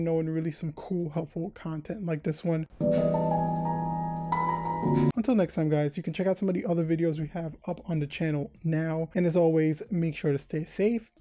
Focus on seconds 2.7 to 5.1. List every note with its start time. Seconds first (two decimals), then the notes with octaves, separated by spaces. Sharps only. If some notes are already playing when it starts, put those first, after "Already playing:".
2.80 E3 G3 B3 D5
2.97 D#5
3.14 A5
3.31 G#5
3.65 A#5
4.32 B5
4.49 A#5
4.65 A#5
4.82 F2 D3 F#3 A#3